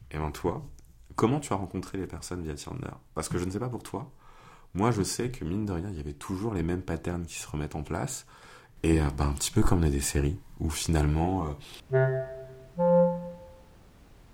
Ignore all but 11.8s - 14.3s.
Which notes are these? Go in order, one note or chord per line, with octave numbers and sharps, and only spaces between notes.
C3
F3